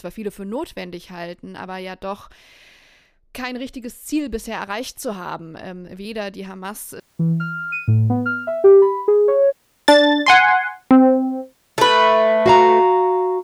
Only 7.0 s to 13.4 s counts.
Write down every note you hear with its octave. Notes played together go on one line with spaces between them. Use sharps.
E3
F6
D#7
A2
B3
F6
E5
G4
B5
G#4
C#5
D4 A6
F#5 G#5 C6
C4
A3 B4
F#4 F5 A#5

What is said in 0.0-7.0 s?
zwar viele für notwendig halten, aber ja doch kein richtiges Ziel bisher erreicht zu haben. Ähm, weder die Hamas